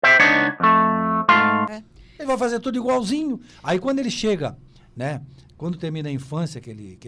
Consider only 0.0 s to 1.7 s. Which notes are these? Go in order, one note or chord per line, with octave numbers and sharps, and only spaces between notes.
C5 E5 G5
C#2 B3 D4 D#4 C#5 F#5
F2 A3
G#2 A3 F5 C6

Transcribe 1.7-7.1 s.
É. Ele vai fazer tudo igualzinho. Aí quando ele chega, né? Quando termina a infância, que ele, que